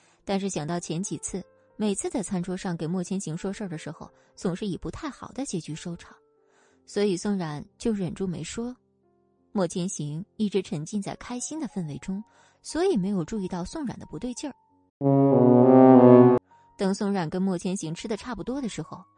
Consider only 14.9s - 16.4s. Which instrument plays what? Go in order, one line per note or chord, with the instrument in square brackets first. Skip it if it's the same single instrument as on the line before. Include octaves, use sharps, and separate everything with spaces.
[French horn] C#3
B2
C3
B2